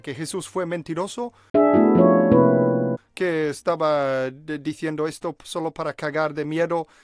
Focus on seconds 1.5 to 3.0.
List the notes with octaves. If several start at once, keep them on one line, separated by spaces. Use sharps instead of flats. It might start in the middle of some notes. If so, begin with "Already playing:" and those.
D4 G#4 E5
A3 B3 E4 F#4
F3 C#4 F4 C#5
C3 A#3 C4 E4 B4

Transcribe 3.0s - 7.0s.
¿Que estaba diciendo esto solo para cagar de miedo